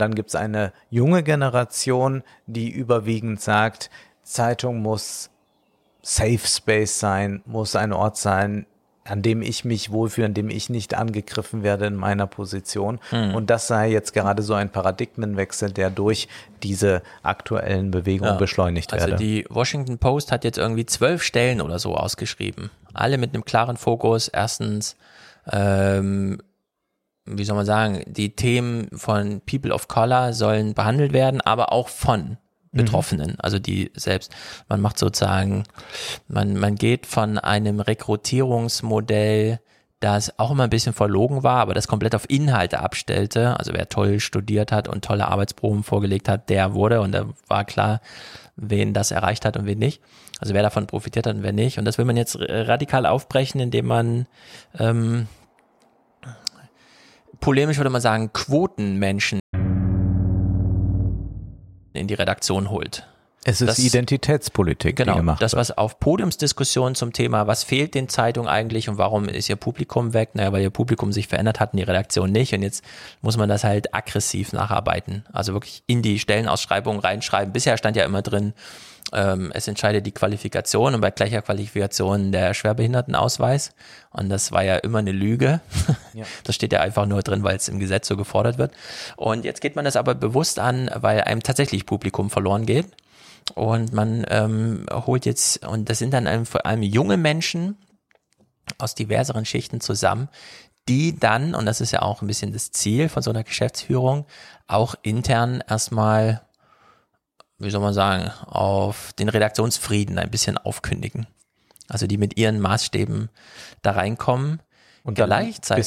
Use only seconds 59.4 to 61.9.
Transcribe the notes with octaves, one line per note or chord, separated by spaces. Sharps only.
A1 F#2